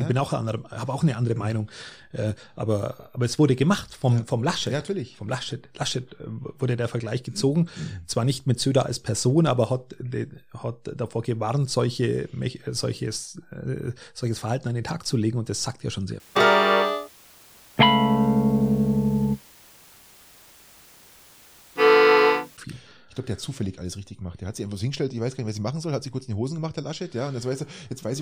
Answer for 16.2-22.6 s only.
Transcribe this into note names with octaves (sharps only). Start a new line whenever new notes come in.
G3 D4 F#4 G#4 A#4 E5
C#2 A3 F5 G5 B5
D3 F3 B3 A4